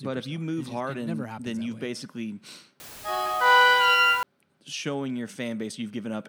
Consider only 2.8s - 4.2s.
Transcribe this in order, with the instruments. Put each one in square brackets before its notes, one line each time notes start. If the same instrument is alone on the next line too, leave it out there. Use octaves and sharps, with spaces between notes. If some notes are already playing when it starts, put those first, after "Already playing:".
[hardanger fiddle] F#4 G#5 [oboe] D#5
[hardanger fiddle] B4 G5 [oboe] B5 [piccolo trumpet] F#6
[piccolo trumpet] F6